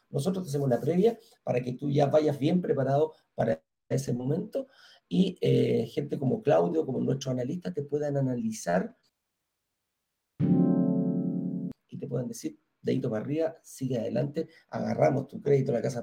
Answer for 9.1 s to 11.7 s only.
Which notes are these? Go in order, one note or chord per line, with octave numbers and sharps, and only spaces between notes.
D3 F3 F#3 A3 C4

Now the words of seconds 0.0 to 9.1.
Nosotros te hacemos la previa para que tú ya vayas bien preparado para ese momento y eh, gente como Claudio, como nuestros analistas, te puedan analizar